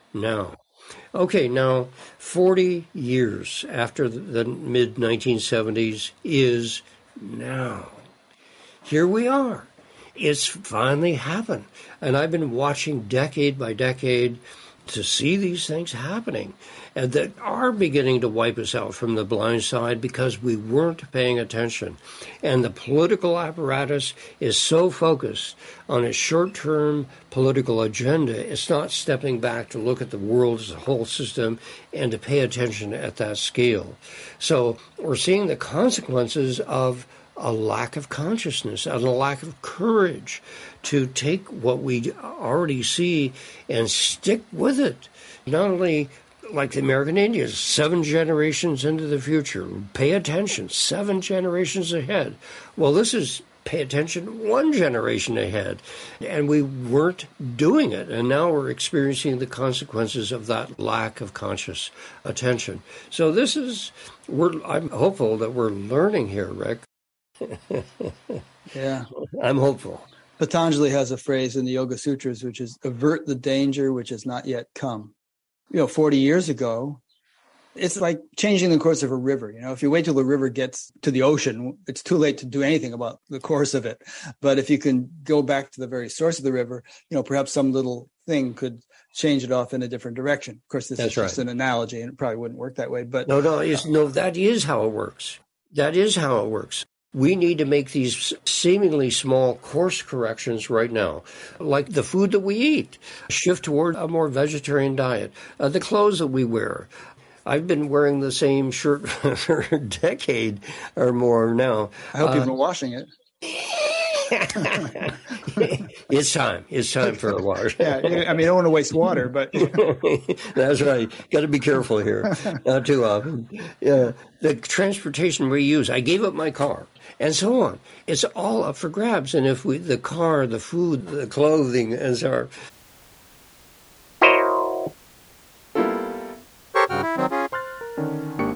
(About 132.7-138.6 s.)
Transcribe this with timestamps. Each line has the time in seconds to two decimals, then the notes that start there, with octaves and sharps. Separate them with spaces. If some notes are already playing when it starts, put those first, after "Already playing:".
134.21 E4 F#4 A#4 C5 C#5 D#5
135.75 G3 A#3 B3 E4 F4 A4
136.75 G4 A4 A#4 C5 C#5 C#6
136.90 G2 C#3 F#4 G5 F6
137.03 E4
137.17 D#3 F#3 C4
137.31 C#4 F4 G#4
137.52 C5 C6 F6 F#6 A6
137.81 A#4
137.97 D3 D#3 C#4 D4
138.39 G#1 A#3 D4 G4 C#6 C#7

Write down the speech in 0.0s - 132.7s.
now. Okay, now 40 years after the mid 1970s is now. Here we are. It's finally happened. And I've been watching decade by decade to see these things happening and that are beginning to wipe us out from the blind side because we weren't paying attention. And the political apparatus is so focused on its short term political agenda, it's not stepping back to look at the world as a whole system and to pay attention at that scale. So we're seeing the consequences of a lack of consciousness and a lack of courage to take what we already see and stick with it. Not only like the American Indians, seven generations into the future, pay attention, seven generations ahead. Well, this is pay attention one generation ahead. And we weren't doing it. And now we're experiencing the consequences of that lack of conscious attention. So this is, I'm hopeful that we're learning here, Rick, yeah. I'm hopeful. Patanjali has a phrase in the Yoga Sutras, which is avert the danger which has not yet come. You know, 40 years ago, it's like changing the course of a river. You know, if you wait till the river gets to the ocean, it's too late to do anything about the course of it. But if you can go back to the very source of the river, you know, perhaps some little thing could change it off in a different direction. Of course, this That's is just an analogy and it probably wouldn't work that way. But no, no, no, that is how it works. That is how it works. We need to make these seemingly small course corrections right now, like the food that we eat, shift toward a more vegetarian diet, uh, the clothes that we wear. I've been wearing the same shirt for a decade or more now. I hope uh, you've been washing it. it's time. It's time for a wash. yeah, I mean, I don't want to waste water, but that's right. Got to be careful here. Not too often. Yeah, the transportation we use. I gave up my car and so on. It's all up for grabs. And if we, the car, the food, the clothing, as our,